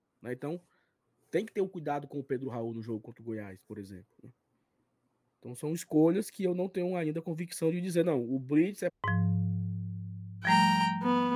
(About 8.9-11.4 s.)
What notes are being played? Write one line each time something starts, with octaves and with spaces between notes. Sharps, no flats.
G#2 F3
F3 G3 A3 G5 A#5
B3